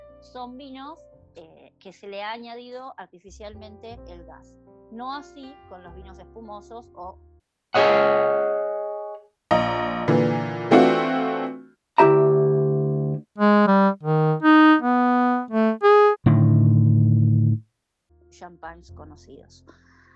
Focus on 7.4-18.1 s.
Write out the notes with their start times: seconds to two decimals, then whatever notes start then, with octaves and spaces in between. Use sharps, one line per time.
7.74 G#4 C#5 D#5 F#5
9.51 A#1 D#5 A#5
10.08 A#2 D3 E3
10.71 E3 A3 C4 D4 F4 F#4
11.98 D2 E4 G4 E5 A#5
13.38 G#3
13.67 G3
14.03 D#3
14.43 D#4
14.82 B3
15.51 A3
15.83 G#4
16.26 A2 D3 D#3